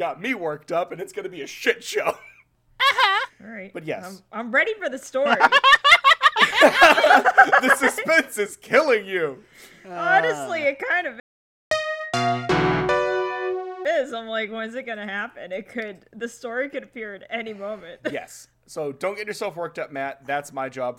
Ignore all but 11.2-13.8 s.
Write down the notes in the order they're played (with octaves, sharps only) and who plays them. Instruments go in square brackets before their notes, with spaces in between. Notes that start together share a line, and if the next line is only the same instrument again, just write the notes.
[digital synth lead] D#5 [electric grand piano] A#6
[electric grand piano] B2 [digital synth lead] F5
[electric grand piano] B1 D3 E3 [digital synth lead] F#4
[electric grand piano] B4 D5